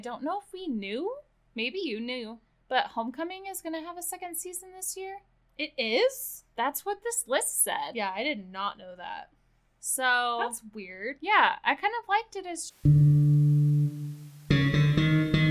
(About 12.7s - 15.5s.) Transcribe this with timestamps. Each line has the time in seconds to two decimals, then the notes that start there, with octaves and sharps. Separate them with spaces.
12.85 D3
14.50 C#3
14.74 D3
14.97 D#3
15.34 D#3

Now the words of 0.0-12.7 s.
don't know if we knew. Maybe you knew, but Homecoming is going to have a second season this year. It is? That's what this list said. Yeah, I did not know that. So That's weird. yeah, I kind of liked it as